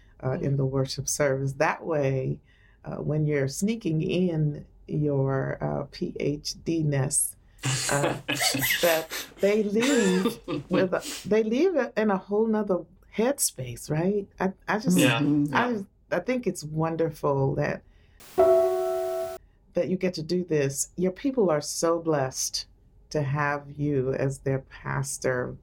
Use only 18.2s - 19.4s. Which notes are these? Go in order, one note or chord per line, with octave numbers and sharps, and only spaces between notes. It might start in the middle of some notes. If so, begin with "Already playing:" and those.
F#4 E5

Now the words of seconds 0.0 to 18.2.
uh, in mm-hmm. the worship service. That way, uh, when you're sneaking in your uh, PhD ness, uh, that they leave with a, they leave in a whole nother headspace, right? I, I just yeah. I I think it's wonderful that